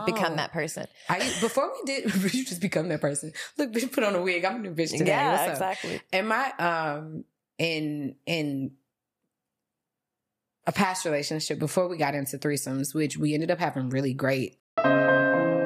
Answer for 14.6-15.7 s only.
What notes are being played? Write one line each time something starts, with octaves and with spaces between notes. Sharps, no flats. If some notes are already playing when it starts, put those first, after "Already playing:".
E5
C#3 C5 D#5
C#3 C5
E3 C5